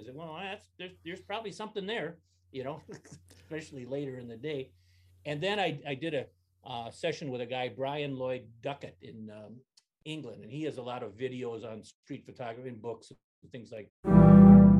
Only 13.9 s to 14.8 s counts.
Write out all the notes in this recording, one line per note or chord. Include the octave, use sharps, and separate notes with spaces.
C2 A#2 E3 G3